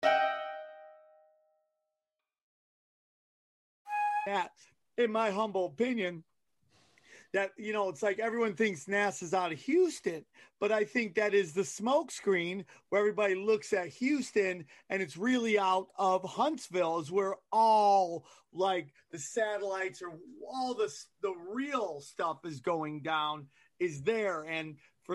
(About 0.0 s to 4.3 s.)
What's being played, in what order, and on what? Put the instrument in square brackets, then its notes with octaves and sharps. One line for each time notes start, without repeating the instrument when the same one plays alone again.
[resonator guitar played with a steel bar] D#5 E5 F#5 G5
[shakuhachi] G#5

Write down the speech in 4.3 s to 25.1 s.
that, in my humble opinion, that you know it's like everyone thinks NASA's out of Houston, but I think that is the smokescreen where everybody looks at Houston and it's really out of Huntsville is where all like the satellites or all the the real stuff is going down is there and for